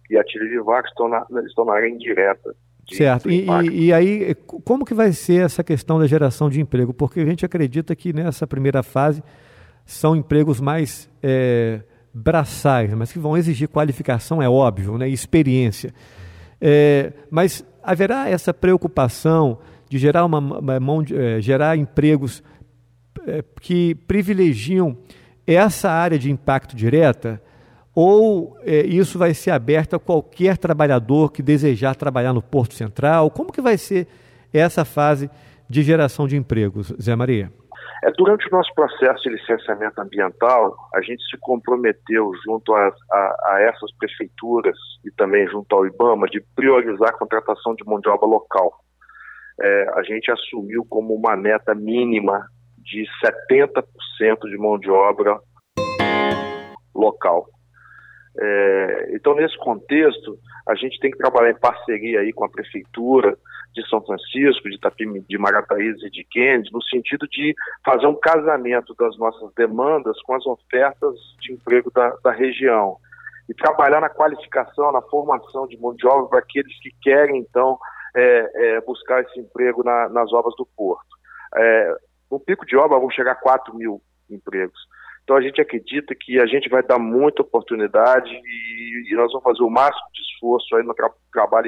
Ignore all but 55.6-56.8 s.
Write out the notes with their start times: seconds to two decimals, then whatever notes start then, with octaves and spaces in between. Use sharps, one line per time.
55.77 C5
55.99 G#3 C#4 F4 A#4
56.31 G#4